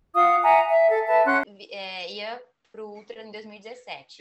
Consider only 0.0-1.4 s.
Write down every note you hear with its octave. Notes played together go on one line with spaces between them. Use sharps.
F4 F5 F#5 D#6
E5 F#5 G#5 A#5
E5
A4
B4 E5 A5
C#4 F#5 C6 F#6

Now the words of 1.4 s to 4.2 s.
é, ia para o Ultra em 2017.